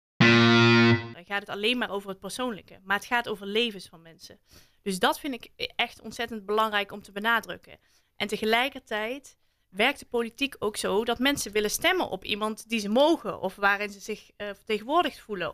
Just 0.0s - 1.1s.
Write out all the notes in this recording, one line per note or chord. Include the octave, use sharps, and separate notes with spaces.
A#2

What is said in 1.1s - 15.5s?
En gaat het alleen maar over het persoonlijke. Maar het gaat over levens van mensen. Dus dat vind ik echt ontzettend belangrijk om te benadrukken. En tegelijkertijd werkt de politiek ook zo dat mensen willen stemmen op iemand die ze mogen. Of waarin ze zich eh, vertegenwoordigd voelen.